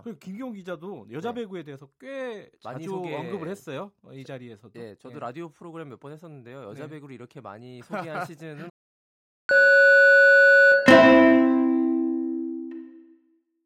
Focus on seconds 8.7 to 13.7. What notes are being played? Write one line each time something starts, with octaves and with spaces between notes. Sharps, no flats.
C#5 F#6
C4 E4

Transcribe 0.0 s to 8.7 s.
그 김경 기자도 여자 네. 배구에 대해서 꽤 많이 소개... 언급을 했어요. 이 자리에서도. 네, 저도 네. 라디오 프로그램 몇번 했었는데요. 여자 네. 배구를 이렇게 많이 소개한 시즌은